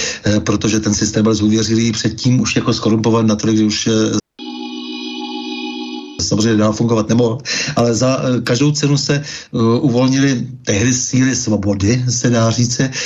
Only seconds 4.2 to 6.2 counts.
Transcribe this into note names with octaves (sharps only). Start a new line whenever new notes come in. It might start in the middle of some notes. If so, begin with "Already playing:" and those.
B3 D4 D#4 F#4 G#5